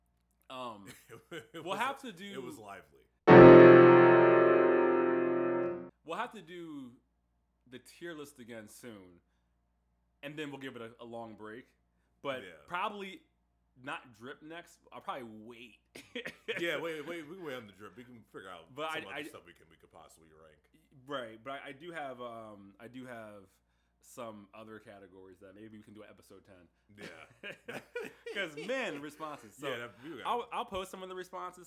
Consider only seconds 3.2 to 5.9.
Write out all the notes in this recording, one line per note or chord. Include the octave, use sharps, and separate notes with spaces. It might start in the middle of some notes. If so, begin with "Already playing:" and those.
C3 F3 F#3 D#4 F#4 A4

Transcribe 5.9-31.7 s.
we'll have to do the tier list again soon, and then we'll give it a, a long break. But Yeah. probably not drip next. I'll probably wait. Yeah, wait, wait. We can wait on the drip. We can figure out But some I- other I- stuff we can we could possibly rank. right. But I, I do have um I do have some other categories that maybe we can do episode ten. Yeah. Because man, the responses. So Yeah, that- I'll, I'll post some of the responses.